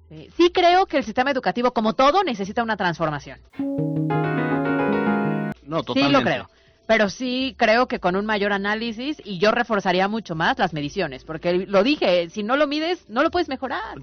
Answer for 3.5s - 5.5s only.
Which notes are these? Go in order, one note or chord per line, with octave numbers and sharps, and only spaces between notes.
C#4
D#3
D#3
D#3 F4 G#4
D#4 F#4
B3 C#4 D#4
C#4 F4 G#4
C#4 F#4 A#4
G#4 B4
G#3 F#4 A#4
G#3 F4 G#4
D#3